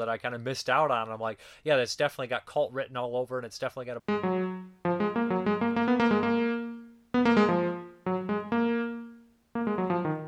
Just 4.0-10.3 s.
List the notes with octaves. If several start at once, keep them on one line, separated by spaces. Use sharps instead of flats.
G#3
F#3
F3
G#3
A#3
F#3
G#3
A#3
A#3
B3
A#3
G#3
A#3
B3
A#3
G#3
F3
F#3
G#3
A#3
A#3
G#3
F#3
F3
D#3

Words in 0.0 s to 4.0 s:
that I kind of missed out on. I'm like, yeah, that's definitely got cult written all over, and it's definitely got a